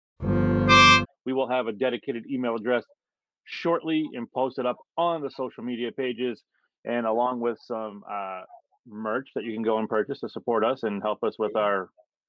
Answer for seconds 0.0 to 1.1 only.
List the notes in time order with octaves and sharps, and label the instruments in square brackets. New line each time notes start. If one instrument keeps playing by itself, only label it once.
[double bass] G1 F3
[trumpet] C5 [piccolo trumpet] D6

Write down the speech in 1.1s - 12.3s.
we will have a dedicated email address shortly and post it up on the social media pages and along with some uh, merch that you can go and purchase to support us and help us with our